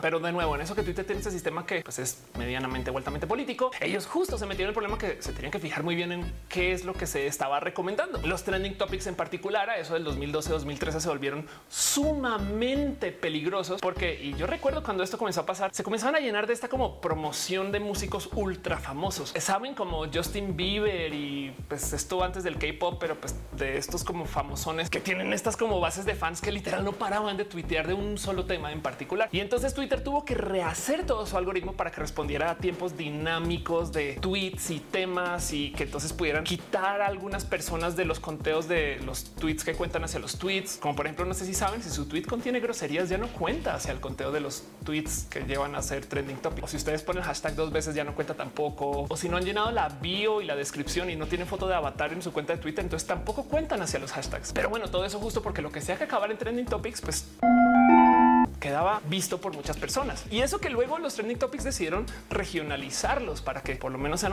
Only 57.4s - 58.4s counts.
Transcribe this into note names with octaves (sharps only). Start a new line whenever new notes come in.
B3 F5
F5
B3
G5
E4 A5
B5
A5
B3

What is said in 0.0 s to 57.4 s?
Pero de nuevo, en eso que Twitter tiene este sistema que pues, es medianamente vueltamente político, ellos justo se metieron en el problema que se tenían que fijar muy bien en qué es lo que se estaba recomendando. Los trending topics en particular, a eso del 2012-2013 se volvieron sumamente peligrosos porque y yo recuerdo cuando esto comenzó a pasar, se comenzaban a llenar de esta como promoción de músicos ultra famosos. Saben como Justin Bieber y pues esto antes del K-pop, pero pues de estos como famosones que tienen estas como bases de fans que literal no paraban de tuitear de un solo tema en particular. Y entonces Twitter tuvo que rehacer todo su algoritmo para que respondiera a tiempos dinámicos de tweets y temas y que entonces pudieran quitar a algunas personas de los conteos de los tweets que cuentan hacia los tweets. Como por ejemplo, no sé si saben si su tweet contiene groserías, ya no cuenta hacia el conteo de los tweets que llevan a ser trending topic. O si ustedes ponen hashtag dos veces, ya no cuenta tampoco. O si no han llenado la bio y la descripción y no tienen foto de avatar en su cuenta de Twitter, entonces tampoco cuentan hacia los hashtags. Pero bueno, todo eso justo porque lo que sea que acabar en trending topics, pues